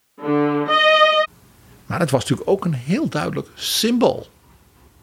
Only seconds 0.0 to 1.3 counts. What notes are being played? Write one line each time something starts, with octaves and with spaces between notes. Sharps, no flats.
D3
D#5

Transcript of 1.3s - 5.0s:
Maar het was natuurlijk ook een heel duidelijk symbool.